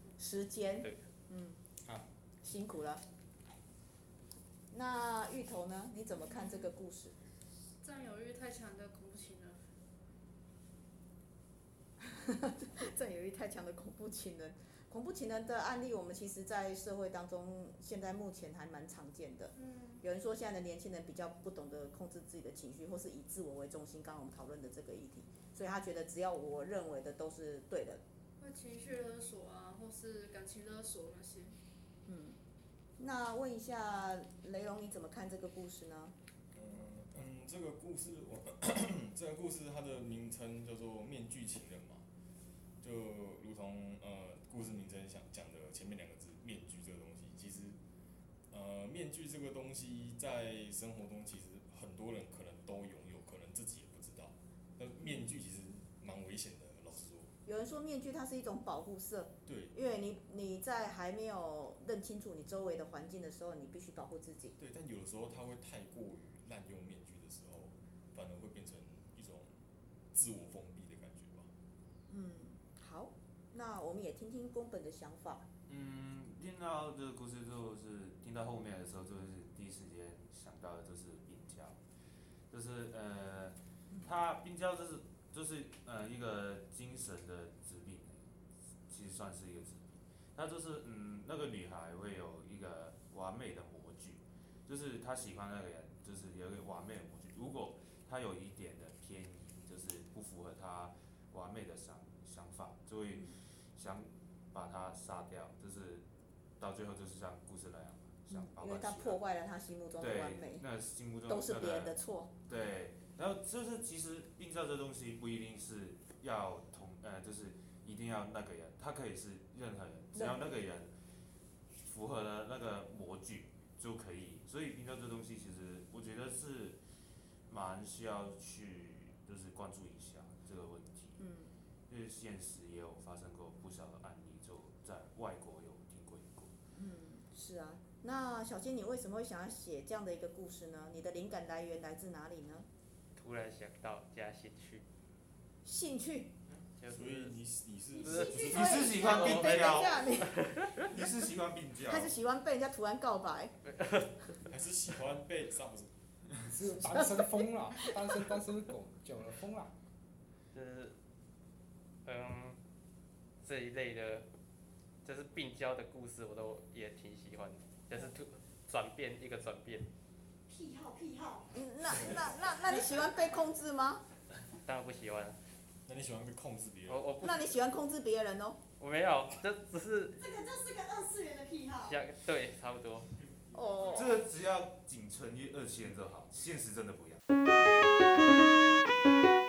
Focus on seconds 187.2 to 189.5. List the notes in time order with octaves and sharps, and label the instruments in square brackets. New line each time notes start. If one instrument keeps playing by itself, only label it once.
[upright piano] C#4
[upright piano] F#4 [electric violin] D#5
[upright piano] G#4
[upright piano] G#4 [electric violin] C#5
[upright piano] F#4
[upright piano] D#4 [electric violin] C#5
[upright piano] C#4
D#4
[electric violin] B4
[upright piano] C#4
F#4